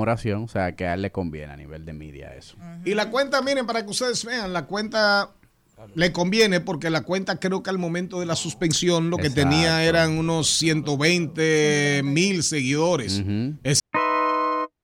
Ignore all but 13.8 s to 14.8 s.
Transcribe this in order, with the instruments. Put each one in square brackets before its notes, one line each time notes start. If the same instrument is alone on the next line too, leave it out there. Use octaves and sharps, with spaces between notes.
[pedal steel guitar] D#4 B4 E5 [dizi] C6